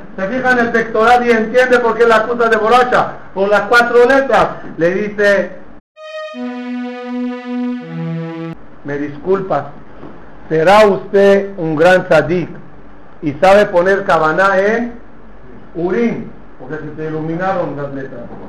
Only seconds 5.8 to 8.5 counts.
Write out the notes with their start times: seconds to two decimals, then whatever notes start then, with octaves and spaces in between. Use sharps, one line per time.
5.95 D#5
6.33 B3
7.80 E3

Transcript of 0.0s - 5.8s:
Se fija en el pectoral y entiende por qué la acusa de borracha. Por las cuatro letras. Le dice,